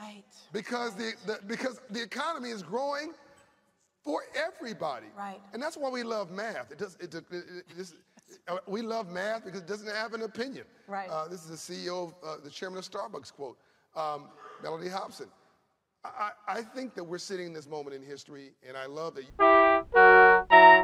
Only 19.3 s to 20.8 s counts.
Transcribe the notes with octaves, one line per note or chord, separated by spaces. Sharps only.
E4 G4
F#3 F#4 A#4
F#3 E4 A#5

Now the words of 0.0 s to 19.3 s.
Right. Because the, the because the economy is growing for everybody. Right. And that's why we love math. It does. It, it, it, this, we love math because it doesn't have an opinion. Right. Uh, this is the CEO, of, uh, the chairman of Starbucks quote, um, Mellody Hobson. I, I think that we're sitting in this moment in history, and I love that